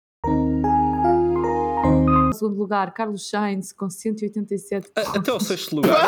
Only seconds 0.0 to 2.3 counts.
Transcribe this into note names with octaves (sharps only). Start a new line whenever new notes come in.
D#2 D#3 C4 D#4 A#4 A#5
G#4 G#5
G#5
F4 F5
C6
A#4 A#5
A#5
D#2 D#3 C4 D#4 C5 C6
D#6
C6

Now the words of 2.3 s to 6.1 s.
segundo lugar, Carlos Sainz, com 187 A- Até ao sexto lugar